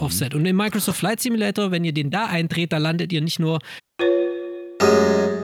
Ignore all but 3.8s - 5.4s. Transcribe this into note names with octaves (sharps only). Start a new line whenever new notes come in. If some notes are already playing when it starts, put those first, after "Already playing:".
F4 B4 C#5
F#2 G#3 A3 G4